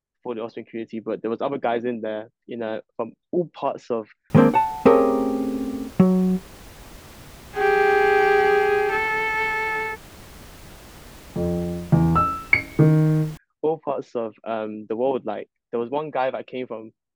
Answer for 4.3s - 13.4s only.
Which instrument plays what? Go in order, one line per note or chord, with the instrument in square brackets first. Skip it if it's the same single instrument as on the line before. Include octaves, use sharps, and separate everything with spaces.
[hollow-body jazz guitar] D#3 G#3 A#3 C4 D4
F#5 A5
A3 C4 C#4 G4 G#4 A#4
F#3
[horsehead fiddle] G4 G#4
A4
[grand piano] F2
E2
E6
C#7
D#3